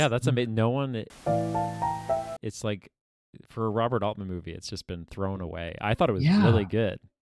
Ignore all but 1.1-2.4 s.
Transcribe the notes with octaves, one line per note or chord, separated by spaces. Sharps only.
A2 E3 D5 F5
F5 A5
G5 A#5
E5 G5